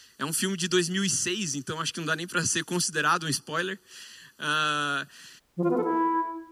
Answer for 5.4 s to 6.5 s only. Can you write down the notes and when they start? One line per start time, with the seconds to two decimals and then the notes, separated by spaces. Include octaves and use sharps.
5.57 F3
5.64 F4
5.71 B3
5.77 A4
5.84 E4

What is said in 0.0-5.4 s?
é um filme de 2006, então acho que não dá nem para ser considerado um spoiler. Ah,